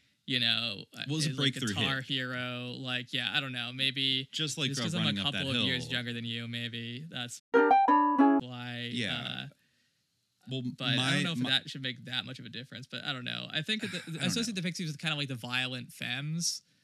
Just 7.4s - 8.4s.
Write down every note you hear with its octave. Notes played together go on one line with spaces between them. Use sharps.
D4 D#4 G4 A#4
G5
D4 C#5 B5
C#4 E4 G#4